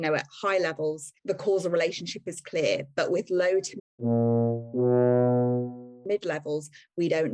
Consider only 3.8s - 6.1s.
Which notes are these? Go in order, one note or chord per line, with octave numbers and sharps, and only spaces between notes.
A#2
B2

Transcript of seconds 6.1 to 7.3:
mid levels, we don't